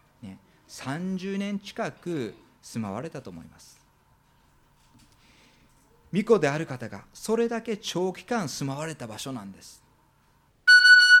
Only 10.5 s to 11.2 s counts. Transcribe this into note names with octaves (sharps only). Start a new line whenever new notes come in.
F#6
F#6
F#6